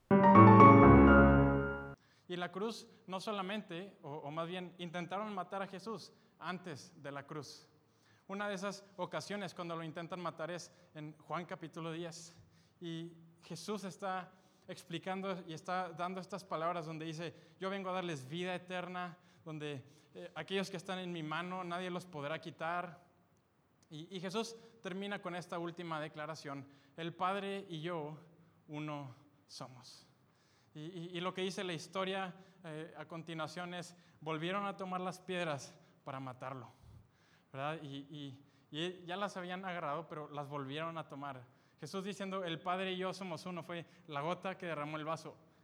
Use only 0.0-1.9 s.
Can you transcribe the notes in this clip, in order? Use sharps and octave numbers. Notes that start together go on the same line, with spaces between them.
G3
A#5
A2 C#6
A5
C#3 C#6
C#2
C#3 F6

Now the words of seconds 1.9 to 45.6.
Y la cruz no solamente, o, más bien intentaron matar a Jesús antes de la cruz. Una de esas ocasiones cuando lo intentan matar es en Juan capítulo 10. Y Jesús está explicando y está dando estas palabras donde dice, yo vengo a darles vida eterna, donde eh, aquellos que están en mi mano nadie los podrá quitar. Y, Jesús termina con esta última declaración, el Padre y yo uno somos. Y, lo que dice la historia eh, a continuación es, volvieron a tomar las piedras para matarlo. ¿verdad? y ya las habían agarrado, pero las volvieron a tomar Jesús diciendo, el Padre y yo somos uno, fue la gota que derramó el vaso.